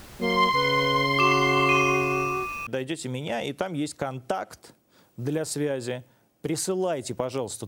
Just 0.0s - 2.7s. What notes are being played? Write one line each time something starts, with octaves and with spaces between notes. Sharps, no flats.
F#3 A#3 C6
C#3 B4
F#4 D6 E7
D#7